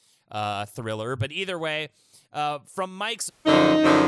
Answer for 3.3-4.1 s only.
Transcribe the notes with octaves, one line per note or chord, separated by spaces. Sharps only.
F#2 D3 F3 D#4
F#2 D3 F3